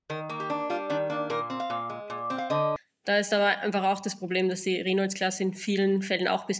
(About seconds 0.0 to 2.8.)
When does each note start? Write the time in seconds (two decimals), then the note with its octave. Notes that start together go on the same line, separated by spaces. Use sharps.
0.10 D#3 A#4
0.29 A#3
0.40 G4
0.50 D4
0.70 G3 F4
0.90 D#3 D4
1.10 A#3 D4
1.30 A#2 A#4
1.50 C4
1.60 F5
1.70 A#2
1.90 G#3
2.10 A#2
2.30 C4
2.38 F5
2.50 D3 D#5